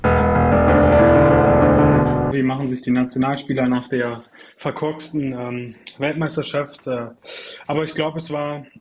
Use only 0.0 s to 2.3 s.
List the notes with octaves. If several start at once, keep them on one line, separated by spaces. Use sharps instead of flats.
E1 B3
E1
E1
E1 D4
D2
D4
E1
D4
E1 E4
D3
D2
E1 D4
D2
D3
B2